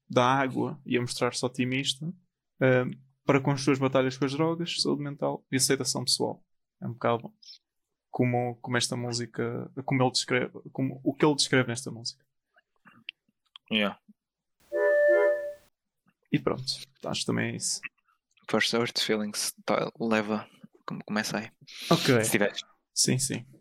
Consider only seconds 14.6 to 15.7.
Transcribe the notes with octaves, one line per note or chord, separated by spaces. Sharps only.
F4 G#4 B4 D5
F4 G#4 B4